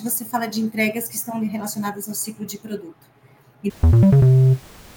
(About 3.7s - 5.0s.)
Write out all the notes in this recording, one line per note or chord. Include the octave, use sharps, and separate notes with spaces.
E2
A#2
G3
C#3
C3